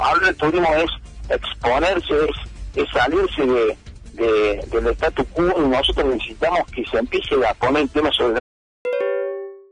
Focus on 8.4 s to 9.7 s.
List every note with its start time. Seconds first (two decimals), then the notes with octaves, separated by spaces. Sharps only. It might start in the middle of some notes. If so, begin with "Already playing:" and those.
8.85 B4
8.93 C#5
9.00 G4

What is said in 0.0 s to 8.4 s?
Hablar de turismo es exponerse, es salirse de, de, del statu quo y nosotros necesitamos que se empiece a poner temas sobre la